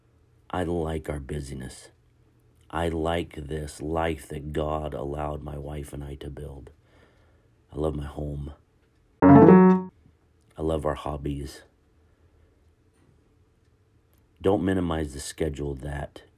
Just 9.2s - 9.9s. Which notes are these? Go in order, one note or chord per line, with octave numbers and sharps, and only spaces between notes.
F#2
C#3
A3
E3
F#3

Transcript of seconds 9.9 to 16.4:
I love our hobbies. Don't minimize the schedule that